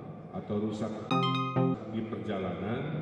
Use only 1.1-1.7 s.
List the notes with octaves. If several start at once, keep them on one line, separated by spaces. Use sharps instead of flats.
C3 F3 C4 D#6
C6
D#6
C3 F3 C4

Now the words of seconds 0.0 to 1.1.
atau rusak